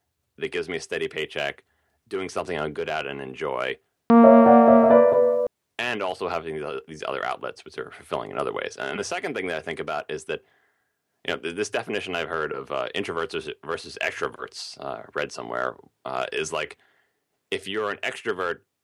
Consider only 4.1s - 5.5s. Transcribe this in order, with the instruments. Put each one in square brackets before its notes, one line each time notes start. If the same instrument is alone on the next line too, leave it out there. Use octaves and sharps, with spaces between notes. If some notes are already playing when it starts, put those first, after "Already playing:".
Already playing: [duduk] A#3
[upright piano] C#5 E5
D5 F#5
C#5 E5
E5
B4 D5
B4 D5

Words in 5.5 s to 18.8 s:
and also having these other outlets which are fulfilling in other ways. And the second thing that I think about is that you know this definition I've heard of uh, introverts versus extroverts, uh, read somewhere, uh, is like if you're an extrovert,